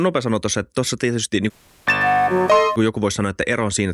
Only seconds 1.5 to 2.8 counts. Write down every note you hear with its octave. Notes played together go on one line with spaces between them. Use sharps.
G1 A6 E7
F#5
F#3
A4 D#5 C6